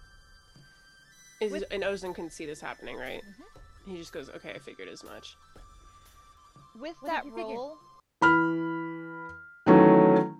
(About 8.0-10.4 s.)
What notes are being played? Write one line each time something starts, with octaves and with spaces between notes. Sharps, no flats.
E3 B5 F6
D#3 E3 F#3 A3 C#4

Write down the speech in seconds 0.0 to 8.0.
Is With- and Ozum can see this happening, right? Mhm. He just goes, "Okay, I figured as much." With What that did you roll,